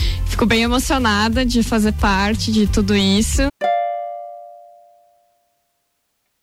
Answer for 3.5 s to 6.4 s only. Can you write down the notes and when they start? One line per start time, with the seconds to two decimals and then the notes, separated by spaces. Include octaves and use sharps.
3.61 D5 F5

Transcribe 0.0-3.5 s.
Fico bem emocionada de fazer parte de tudo isso.